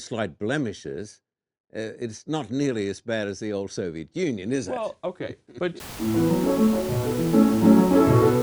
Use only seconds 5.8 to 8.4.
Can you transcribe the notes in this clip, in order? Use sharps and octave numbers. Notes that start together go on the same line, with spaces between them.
A2
E3 B3
F#3
C#4 A4 C#5
A3
F#4 C#5
B2
B3 A4
E3
A3 C#4 A4
A2
F#3 A3 C#4
F#3
C#4 E4 A4
B2
B3 A4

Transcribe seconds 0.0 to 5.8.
slight blemishes, uh, it's not nearly as bad as the old Soviet Union, is it? Well, okay, but